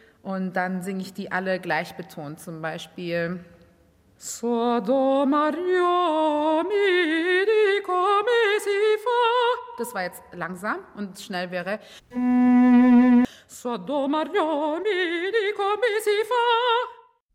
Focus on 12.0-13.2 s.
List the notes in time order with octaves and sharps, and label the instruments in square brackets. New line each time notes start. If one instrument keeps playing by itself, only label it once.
[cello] B3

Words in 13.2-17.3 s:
So, do, Mario, mi, di, come si fa.